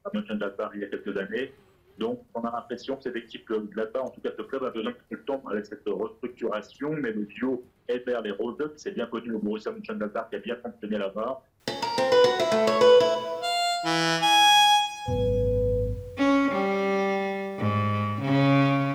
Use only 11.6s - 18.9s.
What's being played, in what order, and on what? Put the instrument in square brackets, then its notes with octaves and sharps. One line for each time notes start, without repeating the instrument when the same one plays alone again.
[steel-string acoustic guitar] C#4
A#4
C4
B4
F#4
E4
A3
C#5
B4
E4
[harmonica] F5
E3
G#5
[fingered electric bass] G#1 F#2 B2 [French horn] B4
[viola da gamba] C#4
G3
G#2
C#3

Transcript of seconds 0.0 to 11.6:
Mönchengladbach il y a quelques années. Donc, on a l'impression que cette équipe là-bas, en tout cas ce club, a besoin de temps avec cette restructuration, mais le duo vers les Rose, c'est bien connu au Borussia Mönchengladbach, qui a bien fonctionné là-bas,